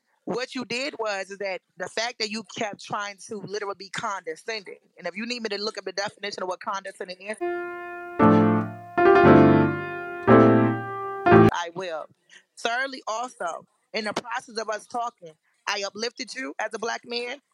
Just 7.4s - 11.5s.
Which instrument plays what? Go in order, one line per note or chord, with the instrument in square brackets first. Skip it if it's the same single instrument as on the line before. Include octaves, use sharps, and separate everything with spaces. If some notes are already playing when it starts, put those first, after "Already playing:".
Already playing: [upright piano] F4
[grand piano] A2 F3 A3 D4 A4
[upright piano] F4
G4
F4
[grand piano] G2 D3 A3 C4 E4
[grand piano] A#2 A3 C4 E4 A4 [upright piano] G4
[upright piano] F4
[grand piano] A2 E3 [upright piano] G4